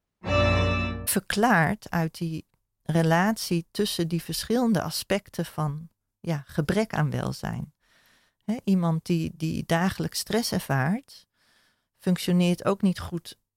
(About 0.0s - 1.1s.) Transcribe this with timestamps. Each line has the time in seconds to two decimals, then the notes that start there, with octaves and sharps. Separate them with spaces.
0.25 A#1 F#2 A#2 D5 E6